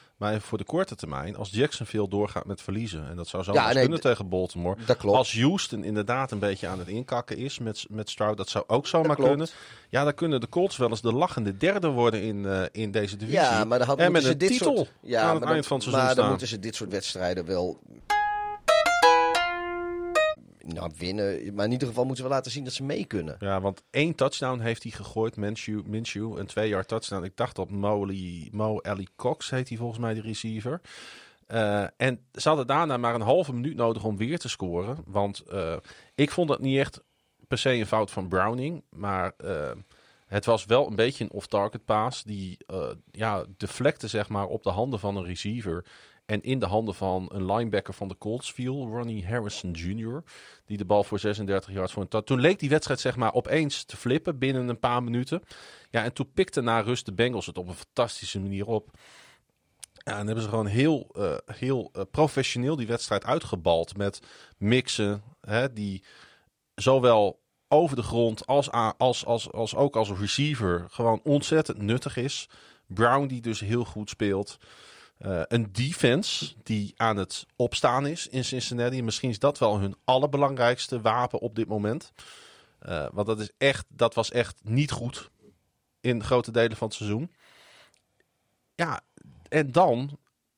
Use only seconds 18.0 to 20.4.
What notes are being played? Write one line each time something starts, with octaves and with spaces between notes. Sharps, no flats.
G#4
D#5 E5
F5
E4 B4 G#5
F4
D#5